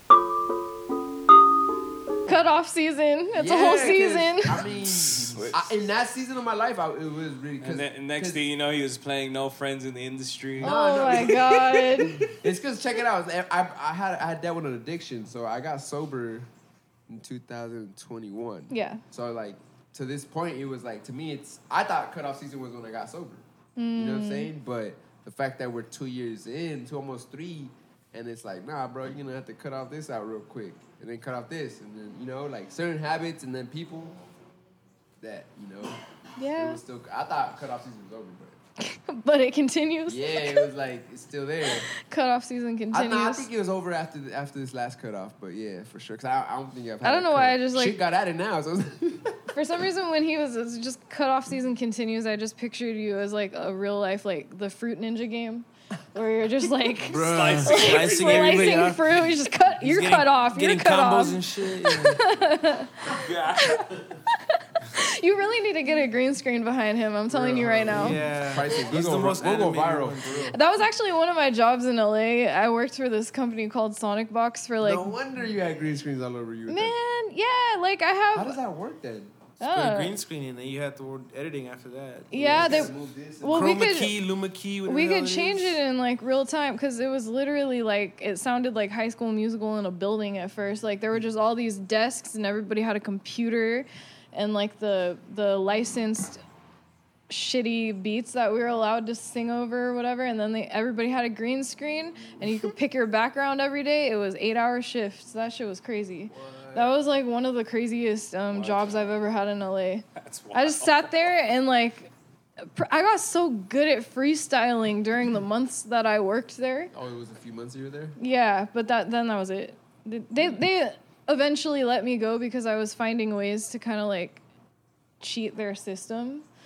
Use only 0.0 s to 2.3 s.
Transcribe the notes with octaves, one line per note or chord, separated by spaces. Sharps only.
F4 A4 C#5 D6
F4 A4 C#5
C#4 F4 A4
C#4 E4 G4 D#6
D#4 F#4 A4
D#4 G#4 C#5